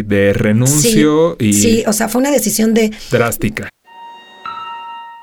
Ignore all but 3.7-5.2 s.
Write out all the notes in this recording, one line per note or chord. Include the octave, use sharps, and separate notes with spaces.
A#5
E6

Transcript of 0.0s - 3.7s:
¿De renuncio? y... Sí, o sea, fue una decisión de... Drástica.